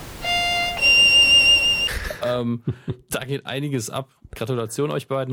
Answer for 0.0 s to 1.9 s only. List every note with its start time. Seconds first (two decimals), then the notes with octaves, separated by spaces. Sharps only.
0.24 F5
0.79 F7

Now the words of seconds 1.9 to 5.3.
ähm, da geht einiges ab. Gratulation euch beiden.